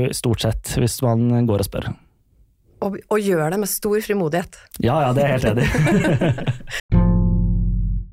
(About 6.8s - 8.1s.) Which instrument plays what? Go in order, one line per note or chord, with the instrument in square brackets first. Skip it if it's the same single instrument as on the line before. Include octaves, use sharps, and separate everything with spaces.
[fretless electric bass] F#1 A2 F3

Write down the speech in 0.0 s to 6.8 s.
stort sett hvis man går og spør og, og gjør det med stor frimodighet. Ja, ja, det er helt enig.